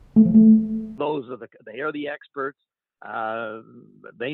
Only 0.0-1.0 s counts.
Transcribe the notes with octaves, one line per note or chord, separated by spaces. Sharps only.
A3
F3
A3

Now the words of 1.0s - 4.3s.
those are the they are the experts. Uh, they